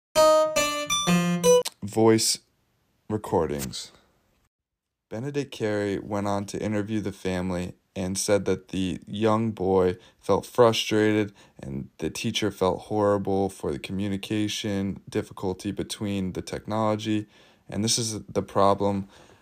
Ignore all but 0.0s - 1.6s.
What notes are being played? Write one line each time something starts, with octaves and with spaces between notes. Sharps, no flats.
D#4
D4
D6
F3
B4